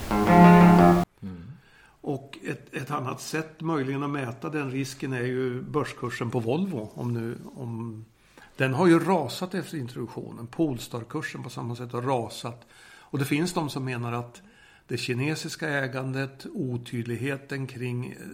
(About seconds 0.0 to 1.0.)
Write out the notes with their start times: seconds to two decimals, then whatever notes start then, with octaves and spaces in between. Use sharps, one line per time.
0.11 G#2
0.27 G#2 F3
0.44 G#3
0.61 G#2
0.79 F2